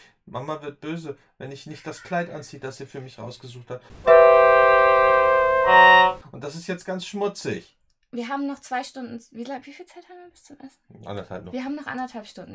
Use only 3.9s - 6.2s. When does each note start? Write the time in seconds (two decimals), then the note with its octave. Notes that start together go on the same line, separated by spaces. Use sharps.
4.07 G4 B4 C5 E5
5.66 F#3 A#5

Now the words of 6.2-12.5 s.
Und das ist jetzt ganz schmutzig. Wir haben noch zwei Stunden. Wie, wie viel Zeit haben wir bis zum Essen? Anderthalb noch. Wir haben noch anderthalb Stunden.